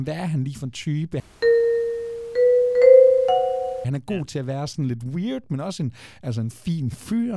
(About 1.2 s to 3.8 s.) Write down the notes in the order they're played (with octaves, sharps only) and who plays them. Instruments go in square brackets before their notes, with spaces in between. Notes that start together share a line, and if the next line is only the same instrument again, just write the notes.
[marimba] A#4
B4
B4
C5
F#5